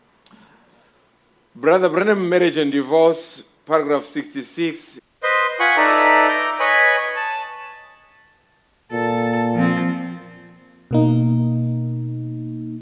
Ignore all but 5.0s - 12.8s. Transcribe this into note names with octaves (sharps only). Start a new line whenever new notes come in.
B4 C5 D#5 C6
F4 F#5 G#5 B5 C#6
D#4 A4 B4 D5 E5 A#5
A#5 D6 G6
B4 C#5 D#5 G#5 B5
A5
A#2 A4
F3 C4
B2 A#3 D#4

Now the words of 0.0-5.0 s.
Brother Branham, marriage and divorce, paragraph 66.